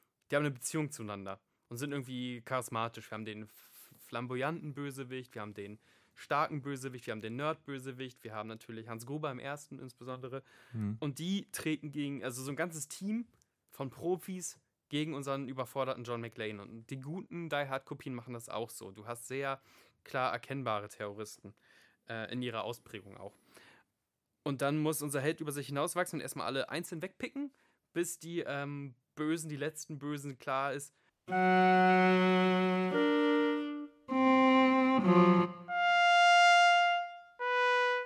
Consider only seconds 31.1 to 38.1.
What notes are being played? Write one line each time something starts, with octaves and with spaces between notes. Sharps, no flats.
F#3 F#5
D4 A#4
C4
F3 F#3
F5
B4